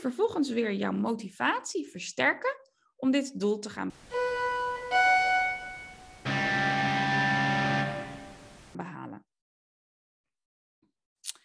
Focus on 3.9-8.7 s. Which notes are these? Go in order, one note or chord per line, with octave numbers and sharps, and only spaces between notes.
B4
F#5
C#2 G3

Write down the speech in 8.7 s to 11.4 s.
behalen.